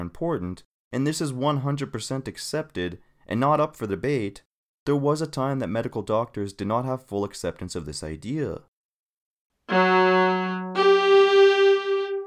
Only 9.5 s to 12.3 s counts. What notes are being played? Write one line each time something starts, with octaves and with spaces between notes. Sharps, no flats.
F#3
G4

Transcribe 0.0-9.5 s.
important, and this is 100% accepted and not up for debate, there was a time that medical doctors did not have full acceptance of this idea.